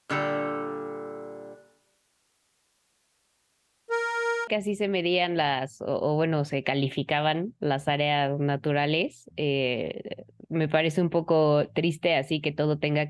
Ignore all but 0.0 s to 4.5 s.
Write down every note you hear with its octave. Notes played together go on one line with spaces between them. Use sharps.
A#2 D3 G3 A4
A#4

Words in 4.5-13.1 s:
que así se medían las, o, bueno, se calificaban las áreas naturales. Eh, me parece un poco triste así que todo tenga